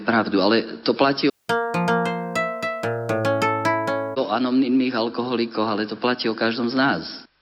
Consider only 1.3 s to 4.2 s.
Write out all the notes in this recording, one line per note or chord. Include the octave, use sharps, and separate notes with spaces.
A#3
F3
A#3
C5
E5
E5
A#2
A2
C#4
A4
E4
C#4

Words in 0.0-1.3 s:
pravdu. Ale to platí